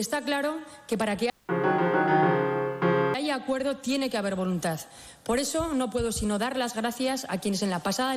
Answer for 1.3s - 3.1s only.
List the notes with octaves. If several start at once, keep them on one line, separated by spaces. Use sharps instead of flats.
C#3 F3
D#3 F#3
C#3 F3
D#3 F#3
D#3 F#3
C#3 F3
C#3 F3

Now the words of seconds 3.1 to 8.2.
haya acuerdo tiene que haber voluntad. Por eso no puedo sino dar las gracias a quienes en la pasada